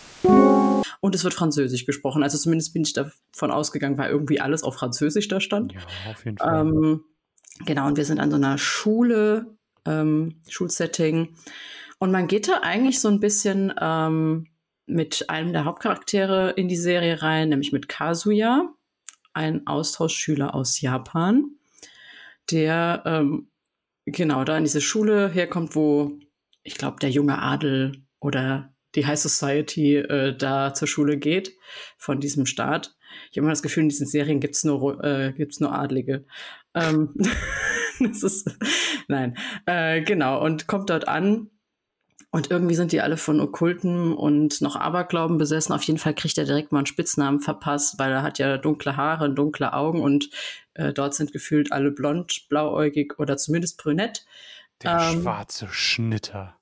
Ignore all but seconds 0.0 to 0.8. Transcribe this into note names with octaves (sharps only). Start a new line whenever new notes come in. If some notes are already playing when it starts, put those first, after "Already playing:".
G#3 C4 C#4 F#4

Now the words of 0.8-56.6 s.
Und es wird Französisch gesprochen. Also zumindest bin ich davon ausgegangen, weil irgendwie alles auf Französisch da stand. Ja, auf jeden Fall. Ähm, genau, und wir sind an so einer Schule, ähm, Schulsetting. Und man geht da eigentlich so ein bisschen ähm, mit einem der Hauptcharaktere in die Serie rein, nämlich mit Kazuya, ein Austauschschüler aus Japan der ähm, genau da in diese Schule herkommt, wo ich glaube, der junge Adel oder die High Society äh, da zur Schule geht von diesem Staat. Ich habe immer das Gefühl, in diesen Serien gibt's nur, äh, gibt's nur Adlige. Ähm, das ist, nein, äh, genau, und kommt dort an und irgendwie sind die alle von Okkulten und noch Aberglauben besessen. Auf jeden Fall kriegt er direkt mal einen Spitznamen verpasst, weil er hat ja dunkle Haare, dunkle Augen und äh, dort sind gefühlt alle blond, blauäugig oder zumindest brünett. Der ähm, schwarze Schnitter.